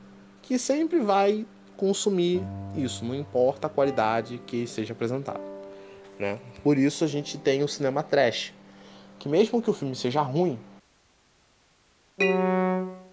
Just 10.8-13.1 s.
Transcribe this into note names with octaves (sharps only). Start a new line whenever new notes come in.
F#3 G4 B6 F7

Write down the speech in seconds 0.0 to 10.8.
que sempre vai consumir isso, não importa a qualidade que seja apresentado. Né? Por isso a gente tem o cinema trash, que mesmo que o filme seja ruim,